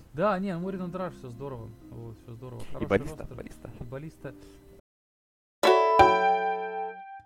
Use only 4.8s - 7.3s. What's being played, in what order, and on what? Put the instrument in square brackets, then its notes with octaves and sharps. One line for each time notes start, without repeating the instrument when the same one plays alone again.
[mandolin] E4 A4 [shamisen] F#4 C#5 D5
[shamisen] F#3 [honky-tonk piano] G5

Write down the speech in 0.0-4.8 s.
Да, не, Морин Драж, все здорово. Вот, все здорово. И Хороший баллиста, ростер. баллиста. И баллиста.